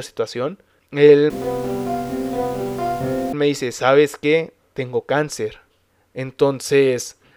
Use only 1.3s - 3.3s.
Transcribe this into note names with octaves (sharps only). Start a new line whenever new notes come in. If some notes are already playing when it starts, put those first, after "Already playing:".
Already playing: C3 G3 B3 F4
B3
G3
F4
C3
B3
G3
F4
C3